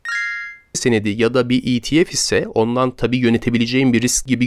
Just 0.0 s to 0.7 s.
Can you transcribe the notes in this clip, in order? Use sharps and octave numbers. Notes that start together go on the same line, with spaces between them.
F6 G#6 A#6 C7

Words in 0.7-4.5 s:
senedi ya da bir ETF ise ondan tabi yönetebileceğim bir risk gibi